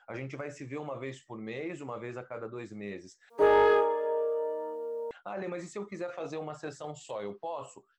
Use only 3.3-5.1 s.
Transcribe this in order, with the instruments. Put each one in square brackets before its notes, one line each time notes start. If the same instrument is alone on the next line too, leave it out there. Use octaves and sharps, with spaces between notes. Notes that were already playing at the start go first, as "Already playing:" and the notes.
Already playing: [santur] A#3
[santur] D#4 A#4 D5 [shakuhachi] G#4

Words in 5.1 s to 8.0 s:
Ah, mas e se eu quiser fazer uma sessão só, eu posso?